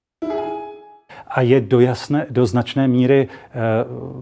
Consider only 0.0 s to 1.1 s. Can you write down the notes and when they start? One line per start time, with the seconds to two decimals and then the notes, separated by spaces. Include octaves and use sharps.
0.22 E4
0.30 G#4
0.38 G#5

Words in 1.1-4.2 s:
a je do, jasné, do značné míry